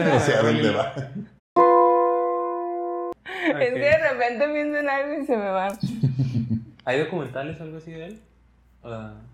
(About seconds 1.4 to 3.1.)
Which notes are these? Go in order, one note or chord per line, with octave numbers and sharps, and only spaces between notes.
F4 B4 C6